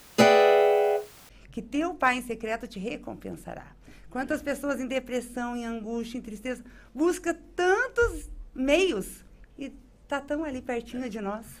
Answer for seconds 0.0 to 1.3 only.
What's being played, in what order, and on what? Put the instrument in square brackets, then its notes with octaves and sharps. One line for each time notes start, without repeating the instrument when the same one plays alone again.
[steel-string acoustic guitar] G#4 B4 D5 E5 F#5 G5